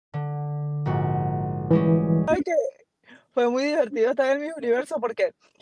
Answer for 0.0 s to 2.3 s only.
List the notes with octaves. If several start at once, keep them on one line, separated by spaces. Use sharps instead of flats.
D3
A#1 G#2 F#4
E3 G3 G#3 C#4